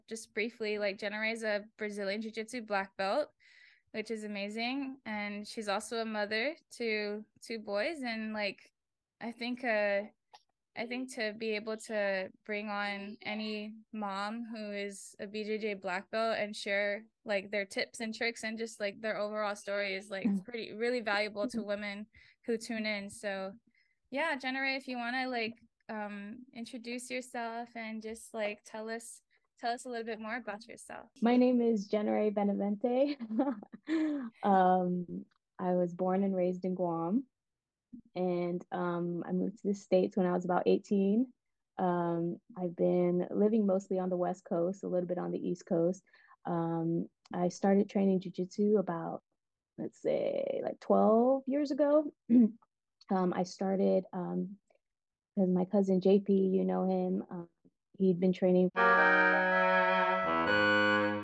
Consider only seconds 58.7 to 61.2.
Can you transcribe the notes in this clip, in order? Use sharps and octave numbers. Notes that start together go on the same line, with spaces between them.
F#3 A#3 G4 A#4
D#4 A#4 G5
E5
E2
G#2 F#6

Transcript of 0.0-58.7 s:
just briefly, like Jenna is a Brazilian Jiu-Jitsu black belt, which is amazing. And she's also a mother to two boys and like I think uh I think to be able to bring on any mom who is a BJJ black belt and share like their tips and tricks and just like their overall story is like pretty really valuable to women who tune in. So yeah, Jenarae, if you want to like um introduce yourself and just like tell us tell us a little bit more about yourself. My name is Jenarae Benavente. Um, I was born and raised in Guam, and um, I moved to the States when I was about 18. Um, I've been living mostly on the West Coast, a little bit on the East Coast. Um, I started training jujitsu about, let's say, like 12 years ago. Um, I started um, because my cousin JP, you know him, um, he'd been training